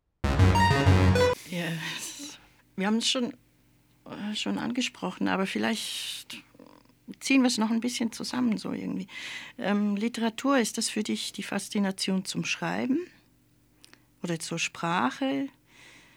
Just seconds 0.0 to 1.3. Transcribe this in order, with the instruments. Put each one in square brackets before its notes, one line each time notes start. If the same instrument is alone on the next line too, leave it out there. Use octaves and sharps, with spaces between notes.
[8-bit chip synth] C#2
F#2
A#5
C#3
F#2
B4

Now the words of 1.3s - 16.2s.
Yes. Wir haben es schon, äh, schon angesprochen, aber vielleicht ziehen wir es noch ein bisschen zusammen, so irgendwie. Ähm, Literatur, ist das für dich die Faszination zum Schreiben oder zur Sprache